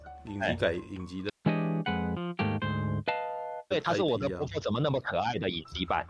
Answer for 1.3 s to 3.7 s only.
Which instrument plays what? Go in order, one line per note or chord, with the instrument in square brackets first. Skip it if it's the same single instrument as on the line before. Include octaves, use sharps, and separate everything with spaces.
[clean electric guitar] E3 G#3 D4 G4 C#5 D#5
F2 G#3 B4 F#5
F3
D#2 G#2 A3 A#3 G4
D2 G#2 C5
B4 D#5 F5 A5